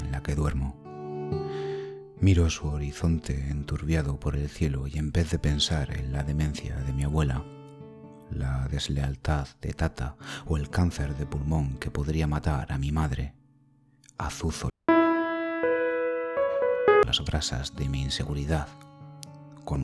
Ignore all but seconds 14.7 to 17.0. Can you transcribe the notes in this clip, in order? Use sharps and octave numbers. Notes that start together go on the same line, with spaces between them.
E4
B4
C#5
B4
G#4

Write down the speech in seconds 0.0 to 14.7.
en la que duermo. Miro su horizonte enturbiado por el cielo y en vez de pensar en la demencia de mi abuela, la deslealtad de Tata o el cáncer de pulmón que podría matar a mi madre, azuzo